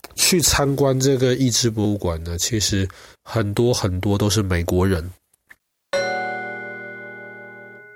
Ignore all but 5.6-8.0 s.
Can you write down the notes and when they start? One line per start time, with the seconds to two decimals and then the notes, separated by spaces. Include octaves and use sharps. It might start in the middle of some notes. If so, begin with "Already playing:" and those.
5.93 A#2 G3 G#3 C#5 F#5 F#6 C7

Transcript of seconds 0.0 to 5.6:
去参观这个义肢博物馆呢，其实很多很多都是美国人。